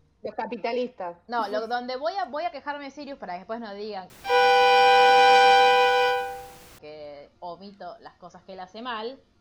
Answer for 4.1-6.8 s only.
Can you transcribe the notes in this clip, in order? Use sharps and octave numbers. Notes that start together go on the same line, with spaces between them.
B4 G5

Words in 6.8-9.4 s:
que omito las cosas que él hace mal.